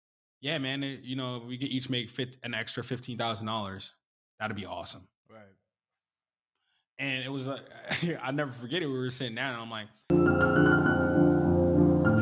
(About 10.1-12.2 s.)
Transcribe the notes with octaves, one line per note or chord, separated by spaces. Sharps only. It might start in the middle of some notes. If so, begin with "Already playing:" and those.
Already playing: F2 D3 F3 E6
F2 F6
F6
D3 F3 F#6
F#6
F6
F2 F#6
D3 F3
F2
D3 F3
A2 F6